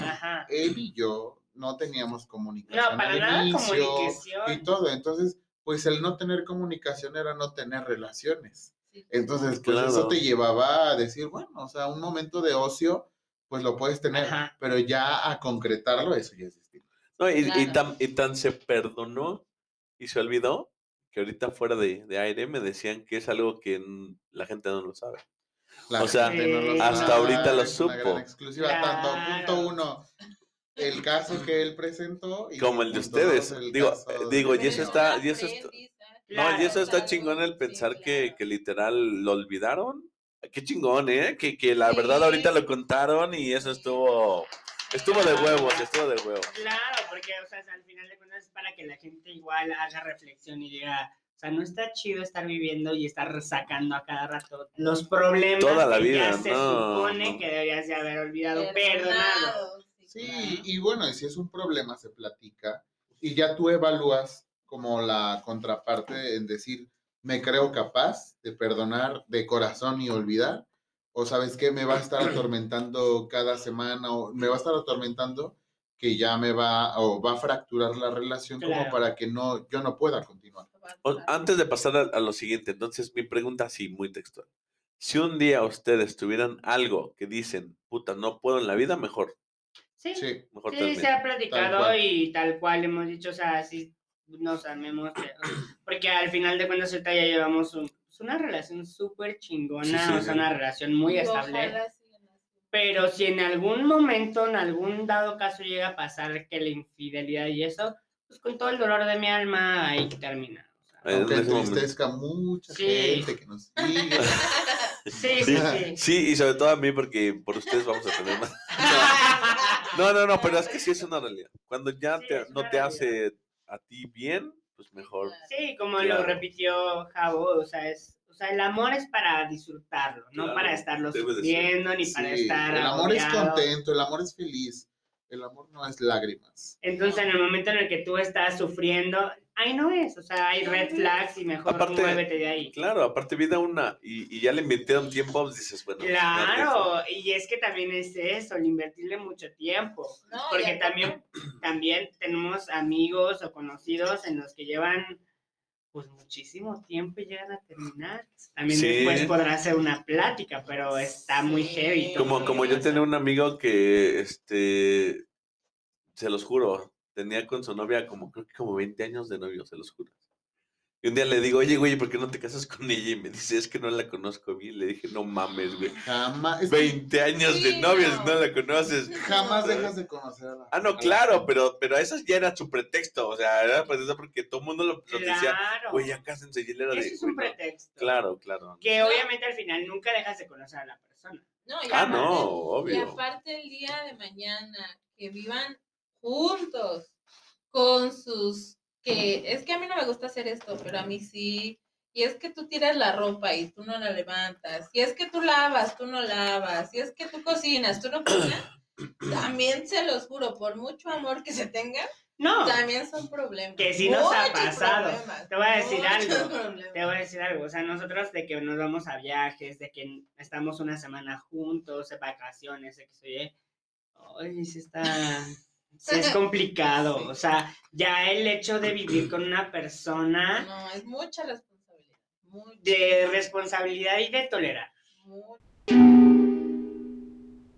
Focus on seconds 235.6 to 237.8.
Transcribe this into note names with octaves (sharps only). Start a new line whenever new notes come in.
B3 D#4 G4 G#4